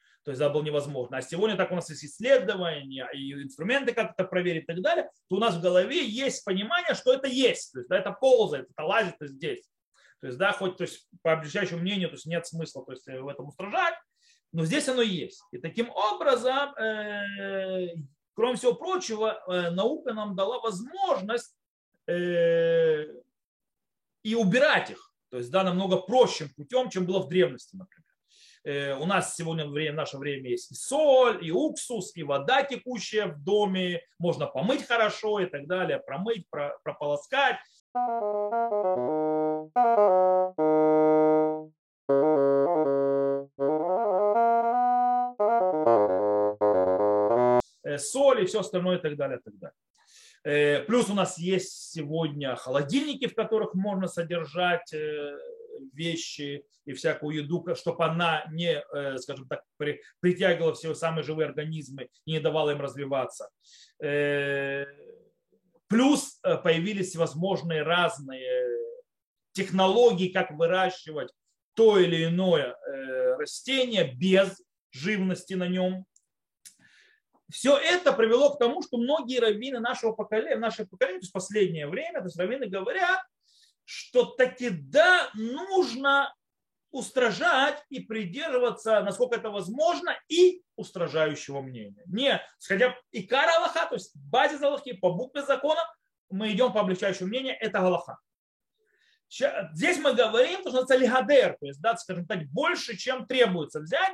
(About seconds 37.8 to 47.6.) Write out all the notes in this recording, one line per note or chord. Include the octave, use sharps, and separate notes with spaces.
B3
A#3
G#3
G#3
A#3
G#3
F#3
B2
D#3
B3
A#3
G#3
F#3
D#3
C#3
D#3
C#3
F3
D#3
C#3
C#3
D#3
D#3
F3
F#3
A#3
G#3
F#3
G#3
A#3
A#3
B3
G#3
A#3
F#3
D#3
A#2
G#2
F#2
G#2
G#2
F#2
F#2
G#2
A#2
B2